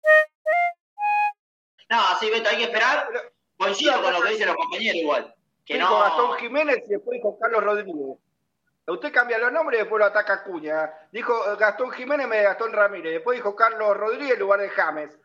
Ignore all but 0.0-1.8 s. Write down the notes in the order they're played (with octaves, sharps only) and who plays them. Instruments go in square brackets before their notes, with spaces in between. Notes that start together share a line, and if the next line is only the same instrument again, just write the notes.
[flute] D#5
D#5
F5
G#5